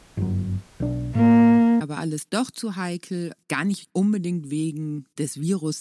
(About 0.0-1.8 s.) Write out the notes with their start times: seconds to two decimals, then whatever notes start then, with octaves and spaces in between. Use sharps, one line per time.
0.17 G1 F#2
0.80 B1 D4
1.15 A2 A#3